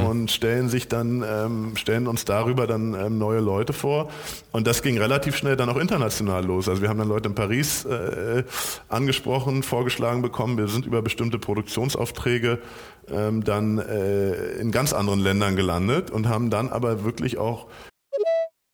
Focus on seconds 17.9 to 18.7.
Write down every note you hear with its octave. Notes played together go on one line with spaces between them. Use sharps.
C#5
G#4
E5